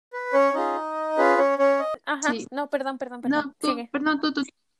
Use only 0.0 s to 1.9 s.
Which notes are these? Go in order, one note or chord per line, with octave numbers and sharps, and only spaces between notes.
B4
C#4 C#5
C#4 D#4 F4 G#4 D#5
C#4 F4 G#4 B4
C#4 C#5
C#4 C#5
D#5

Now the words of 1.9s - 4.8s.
ajá, sí, no, perdón, perdón, perdón, no, tú, sigue. perdón, tú, tú,